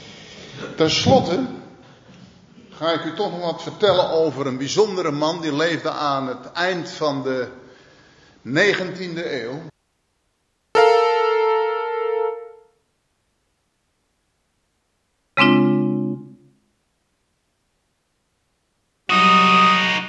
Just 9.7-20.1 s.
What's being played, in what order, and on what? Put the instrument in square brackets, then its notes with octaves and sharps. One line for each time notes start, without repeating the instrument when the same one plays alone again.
[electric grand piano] A4 A#4 F5
[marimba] C#3 G#3 C4 D4 F4
[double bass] F#3 G3 [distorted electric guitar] D#4 F#4 [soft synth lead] D#6